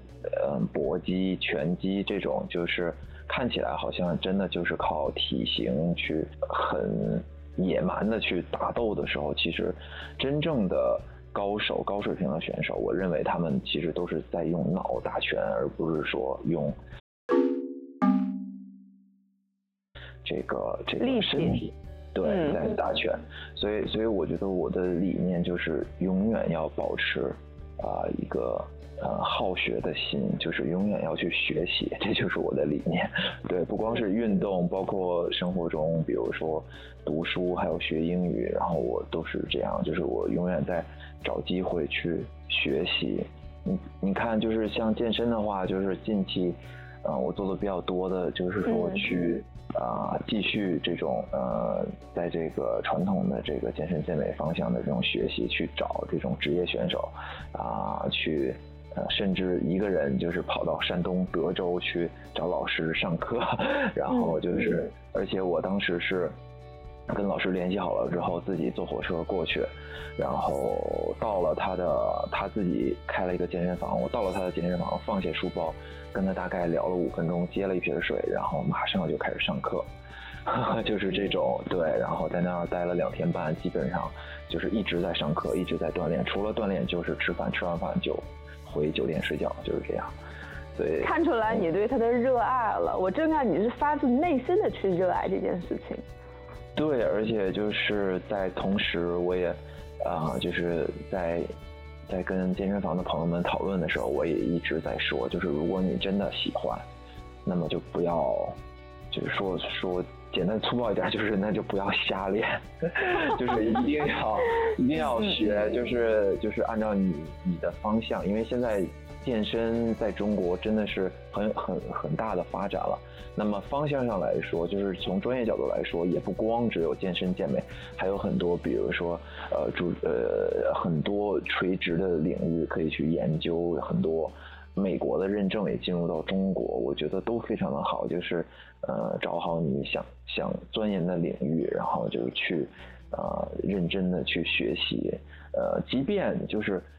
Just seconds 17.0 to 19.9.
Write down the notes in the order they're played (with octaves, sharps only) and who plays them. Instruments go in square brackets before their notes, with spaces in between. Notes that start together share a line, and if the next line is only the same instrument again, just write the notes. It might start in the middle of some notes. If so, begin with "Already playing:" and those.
[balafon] C4 C#4 F4 G#4 B4
G3 B3 C4